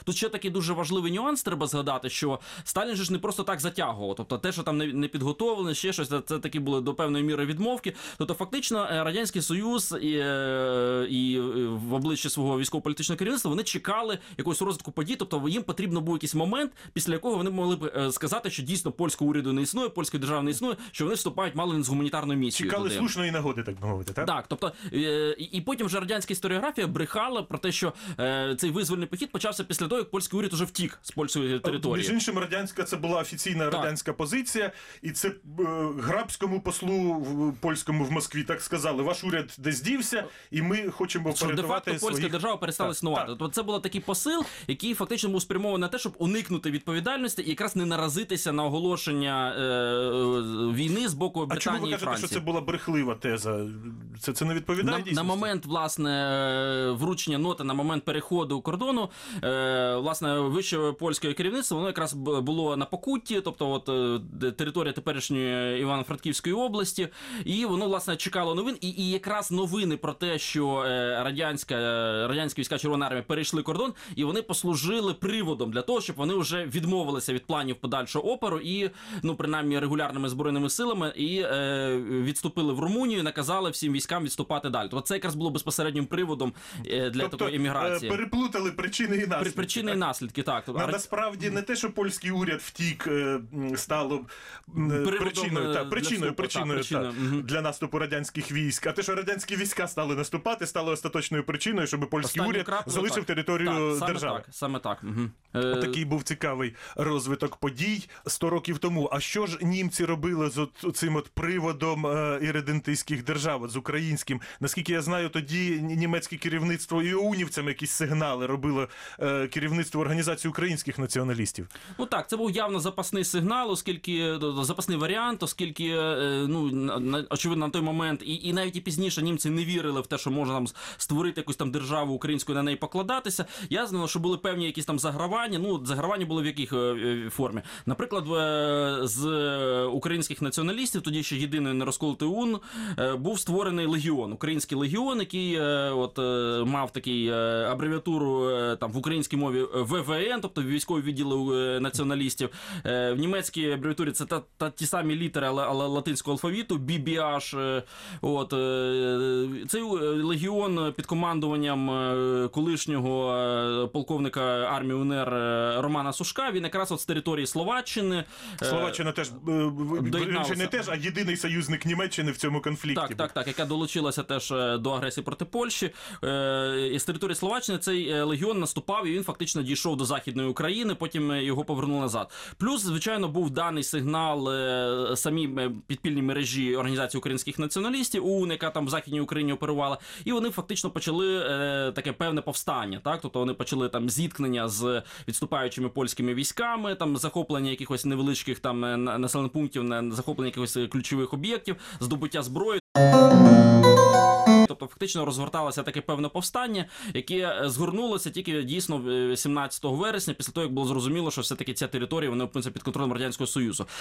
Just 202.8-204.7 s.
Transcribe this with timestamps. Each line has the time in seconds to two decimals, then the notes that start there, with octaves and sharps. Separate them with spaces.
202.96 C#3
203.13 C4
203.31 B1
203.46 A#2
203.83 B4
203.97 C5
204.13 F#5
204.47 A3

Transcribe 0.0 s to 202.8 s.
Тут ще такий дуже важливий нюанс треба згадати, що Сталін же ж не просто так затягував. Тобто, те, що там не, підготовлене, ще щось, це, такі були до певної міри відмовки. Тобто, фактично, е, радянський союз і, е, і е, в обличчі свого військово-політичного керівництва вони чекали якогось розвитку подій. Тобто їм потрібно був якийсь момент, після якого вони могли б е, сказати, що дійсно польського уряду не існує, польської держави не існує, що вони вступають мало не з гуманітарною місією. Чекали туди. слушної нагоди, так би мовити, так? Так, тобто, е, і, потім вже радянська історіографія брехала про те, що е, цей визвольний похід почався після того, як польський уряд уже втік з польської території. Між іншим, радянська це була офіційна Так. радянська позиція, і це е, грабському послу в польському в Москві так сказали: ваш уряд десь дівся, і ми хочемо Що де-факто порятувати польська держава перестала існувати. Тобто це був такий посил, який фактично був спрямований на те, щоб уникнути відповідальності і якраз не наразитися на оголошення е, війни з боку боку А чому Британії ви кажете, Франції. що це була брехлива теза? Це, це не відповідає На, на момент власне вручення ноти, на момент переходу кордону, е, власне, вище польське керівництво воно якраз було на покутті, тобто от е, територія теперішньої Івано-Франківської області, і воно власне чекало новин. І, і якраз новини про те, що е, радянська е, війська Червона армія перейшли кордон, і вони послужили приводом для того, щоб вони вже відмовилися від планів подальшого опору і ну принаймні регулярними збройними силами і е, відступили в Румунію, наказали всім військам відступати далі. Тобто це якраз було безпосереднім приводом е, для тобто, такої еміграції. е, переплутали причини і наслідки. При, причини і наслідки, так. На, насправді не те, що польський уряд втік, е, стало Приводом, причиною, та, для причиною, вступу, причиною, та, причиною, та, для наступу радянських військ. А те, що радянські війська стали наступати, стало остаточною причиною, щоб польський Останню уряд краплю, залишив так. територію так, саме держави. Так, саме так. Угу. Такий був цікавий розвиток подій 100 років тому. А що ж німці робили з от цим от приводом е, іридентистських держав, от з українським? Наскільки я знаю, тоді німецьке керівництво і унівцям якісь сигнали робило е, керівництво організації українських націоналістів. Ну так, це був явно запасний сигнал, оскільки е, запасний варіант, оскільки ну на- очевидно на той момент, і, і навіть і пізніше німці не вірили в те, що можна там створити якусь там державу українську на неї покладатися. Я знаю, що були певні якісь там загравання. Ну, загравання були в яких формі? Наприклад, з українських націоналістів, тоді ще єдиний нерозколотий УН, е, був створений легіон, український легіон, який е, от е, мав такий абревіатуру там в українській мові ВВН, тобто військові відділи націоналістів. В німецькій абревіатурі це та, та ті самі літери, але, але латинського алфавіту, BBH. От цей легіон під командуванням колишнього полковника армії УНР Романа Сушка. Він якраз от з території Словаччини. Словаччина теж не теж, а єдиний союзник Німеччини в цьому конфлікті. Так, так, так, яка долучилася теж е, до агресії проти Польщі. Е, І з території Словаччини цей е, легіон наступав, і він фактично дійшов до Західної України, потім е, його повернули назад. Плюс, звичайно, був даний сигнал е, самій е, підпільній мережі організації українських націоналістів, УН, яка там в Західній Україні оперувала, і вони фактично почали е, таке певне повстання. Так? Тобто вони почали там зіткнення з відступаючими польськими військами, там захоплення якихось невеличких там населених пунктів, захоплення якихось ключових об'єктів, здобуття зброї.